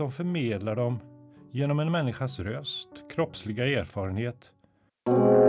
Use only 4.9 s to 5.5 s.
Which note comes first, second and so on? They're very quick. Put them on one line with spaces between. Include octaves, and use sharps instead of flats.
B2 C4 G#3